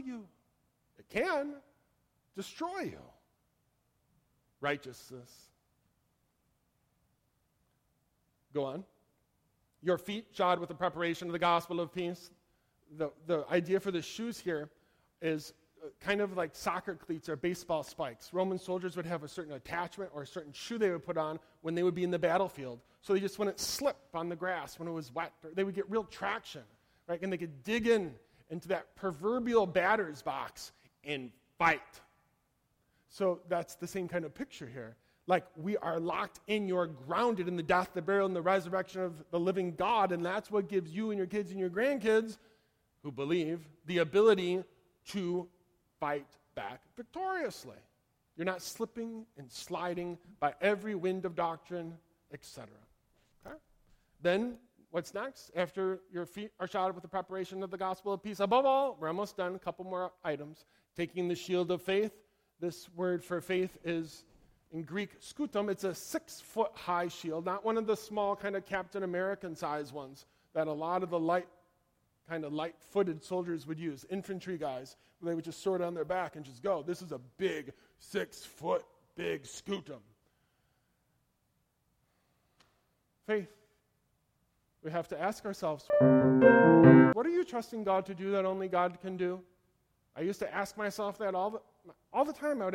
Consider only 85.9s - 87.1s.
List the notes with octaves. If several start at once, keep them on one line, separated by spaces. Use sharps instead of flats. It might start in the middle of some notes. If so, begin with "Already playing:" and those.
Already playing: D5
C3
C3
A#3 C5
E3
C3